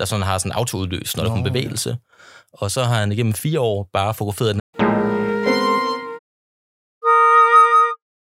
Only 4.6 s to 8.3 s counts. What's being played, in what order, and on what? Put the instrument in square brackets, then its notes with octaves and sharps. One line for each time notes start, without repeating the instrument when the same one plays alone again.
[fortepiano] A#1 A2 [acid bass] G#3 [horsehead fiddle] A#4
[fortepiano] B3 C4 [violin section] C6
[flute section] A#4 D#6